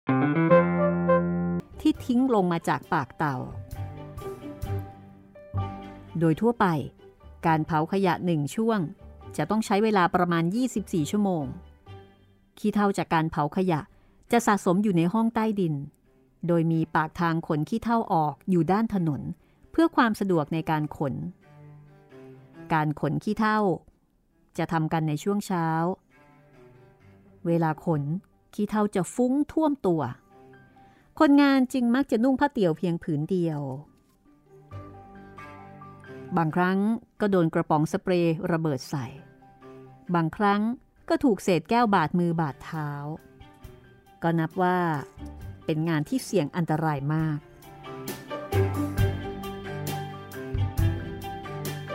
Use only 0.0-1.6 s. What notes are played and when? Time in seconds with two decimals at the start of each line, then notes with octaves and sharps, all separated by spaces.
0.09 C3
0.22 D3
0.36 E3
0.50 F2 F3 C5
0.79 D5
1.08 C5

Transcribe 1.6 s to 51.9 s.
ที่ทิ้งลงมาจากปากเตาโดยทั่วไปการเผาขยะหนึ่งช่วงจะต้องใช้เวลาประมาณ 24 ชั่วโมง ขี้เท่าจากการเผาขยะจะสะสมอยู่ในห้องใต้ดินโดยมีปากทางขนขี้เท่าออกอยู่ด้านถนนเพื่อความสะดวกในการขนการขนขี้เท่าจะทำกันในช่วงเช้าเวลาขนขี้เท่าจะฟุ้งท่วมตัวคนงานจึงมักจะนุ่งผ้าเตี่ยวเพียงผืนเดียวบางครั้งก็โดนกระป๋องสเปรย์ระเบิดใส่บางครั้งก็ถูกเศษแก้วบาดมือบาดเท้าก็นับว่าเป็นงานที่เสี่ยงอันตรายมาก